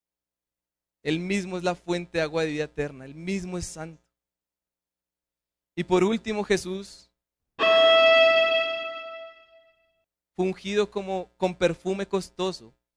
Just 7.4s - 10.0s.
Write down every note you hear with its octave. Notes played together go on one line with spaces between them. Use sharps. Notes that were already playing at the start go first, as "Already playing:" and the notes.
E5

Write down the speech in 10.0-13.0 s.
fue ungido como, con perfume costoso